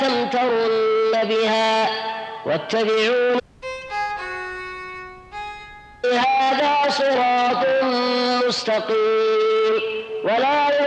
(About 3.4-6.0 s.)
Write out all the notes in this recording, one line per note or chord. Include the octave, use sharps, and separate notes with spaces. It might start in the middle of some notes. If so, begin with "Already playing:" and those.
C5
G#4
F#4
G#4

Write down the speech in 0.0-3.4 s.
تمترن بها واتبعون